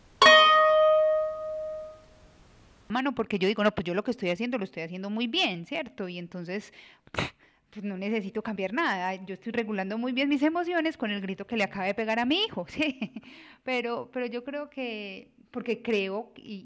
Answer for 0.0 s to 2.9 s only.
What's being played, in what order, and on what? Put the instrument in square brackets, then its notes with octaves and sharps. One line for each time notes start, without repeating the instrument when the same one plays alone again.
[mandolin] D#5 C#6